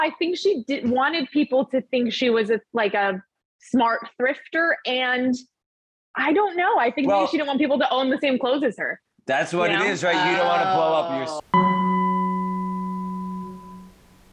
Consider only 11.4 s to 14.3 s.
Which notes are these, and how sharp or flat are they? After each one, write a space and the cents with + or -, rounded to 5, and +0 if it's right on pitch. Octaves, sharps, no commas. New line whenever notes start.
F#3 +0 B5 +20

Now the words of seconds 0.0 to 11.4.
I think she did wanted people to think she was a, like a smart thrifter, and I don't know. I think Well- maybe she didn't want people to own the same clothes as her. That's what You know? is, right? You don't want to blow up your Oh.